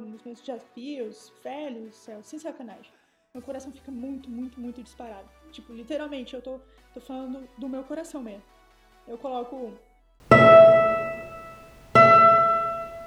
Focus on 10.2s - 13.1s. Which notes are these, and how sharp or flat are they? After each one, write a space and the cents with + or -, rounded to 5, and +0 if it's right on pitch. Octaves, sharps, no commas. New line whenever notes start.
E5 +0
E5 +25